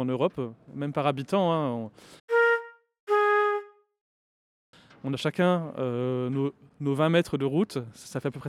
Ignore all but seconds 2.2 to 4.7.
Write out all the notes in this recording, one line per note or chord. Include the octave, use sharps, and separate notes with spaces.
A#4
G#4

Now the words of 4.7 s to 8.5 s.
on, a chacun euh, nos, nos, 20 mètres de route, ça fait à peu près